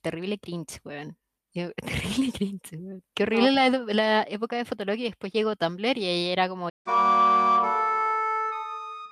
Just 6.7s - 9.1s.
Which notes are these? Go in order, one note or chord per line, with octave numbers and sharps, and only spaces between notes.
G3 A#3 F#4 D6
A4
D#6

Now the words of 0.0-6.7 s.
Terrible cringe, weón. Yo- terrible cringe, weón. Qué horrible la, la época de Fotolog y después llegó Tumblr y ahí era como